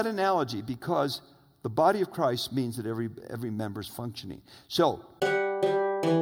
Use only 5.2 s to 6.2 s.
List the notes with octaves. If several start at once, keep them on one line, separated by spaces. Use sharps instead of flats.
G3 F#5
G3
E3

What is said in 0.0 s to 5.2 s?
analogy because the body of Christ means that every, every member is functioning. So,